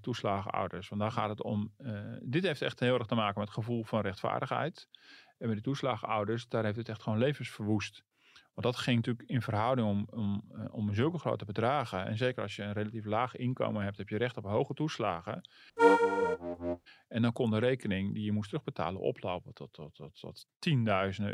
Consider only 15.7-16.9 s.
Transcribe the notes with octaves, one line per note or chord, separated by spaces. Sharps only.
G2 A#4
G2
F2
F2
F2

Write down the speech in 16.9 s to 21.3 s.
En dan kon de rekening die je moest terugbetalen oplopen tot, tot, tot, tot tienduizenden